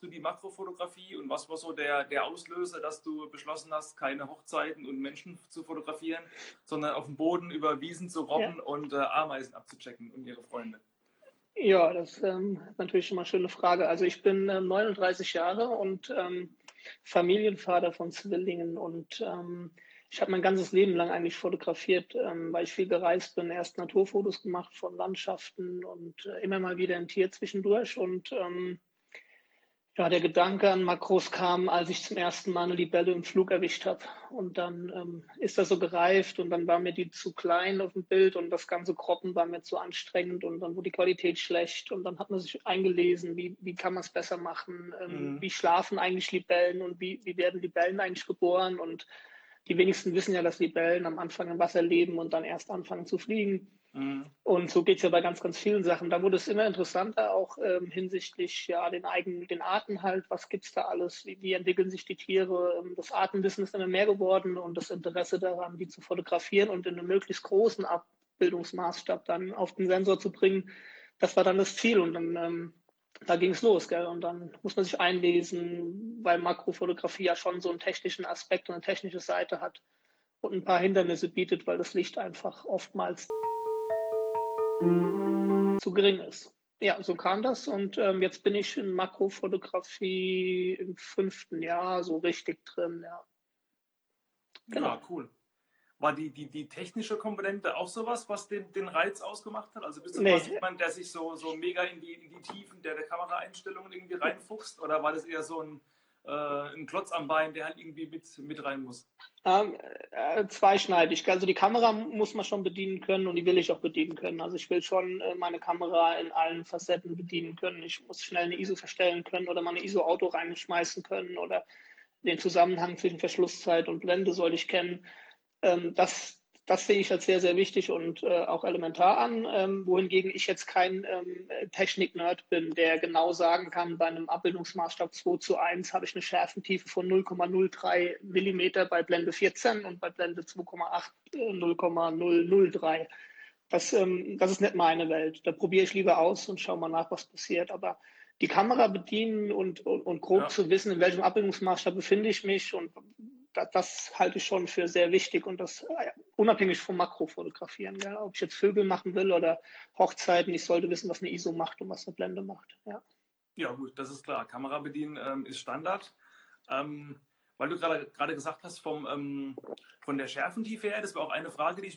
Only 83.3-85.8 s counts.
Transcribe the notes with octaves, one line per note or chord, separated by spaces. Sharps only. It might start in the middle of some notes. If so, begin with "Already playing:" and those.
Already playing: A4 A#5
A#5
A4
E5
A4
A#5
A4
F3 E4
G4
G3
E4
G4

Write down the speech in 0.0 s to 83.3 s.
du die Makrofotografie und was war so der, der Auslöser, dass du beschlossen hast, keine Hochzeiten und Menschen zu fotografieren, sondern auf dem Boden über Wiesen zu robben ja. und äh, Ameisen abzuchecken und ihre Freunde? Ja, das ähm, ist natürlich schon mal eine schöne Frage. Also ich bin äh, 39 Jahre und ähm, Familienvater von Zwillingen und ähm, ich habe mein ganzes Leben lang eigentlich fotografiert, ähm, weil ich viel gereist bin. Erst Naturfotos gemacht von Landschaften und äh, immer mal wieder ein Tier zwischendurch. Und ähm, ja, der Gedanke an Makros kam, als ich zum ersten Mal eine Libelle im Flug erwischt habe. Und dann ähm, ist das so gereift und dann war mir die zu klein auf dem Bild und das ganze Kroppen war mir zu anstrengend und dann wurde die Qualität schlecht und dann hat man sich eingelesen, wie, wie kann man es besser machen, ähm, mhm. wie schlafen eigentlich Libellen und wie, wie werden Libellen eigentlich geboren und die wenigsten wissen ja, dass Libellen am Anfang im Wasser leben und dann erst anfangen zu fliegen. Mhm. Und so geht's ja bei ganz, ganz vielen Sachen. Da wurde es immer interessanter, auch ähm, hinsichtlich ja den eigenen, den Arten halt, was gibt's da alles, wie, wie entwickeln sich die Tiere. Ähm, das Artenwissen ist immer mehr geworden und das Interesse daran, die zu fotografieren und in einem möglichst großen Abbildungsmaßstab dann auf den Sensor zu bringen, das war dann das Ziel. Und dann ähm, da ging es los, gell? Und dann muss man sich einlesen, weil Makrofotografie ja schon so einen technischen Aspekt und eine technische Seite hat und ein paar Hindernisse bietet, weil das Licht einfach oftmals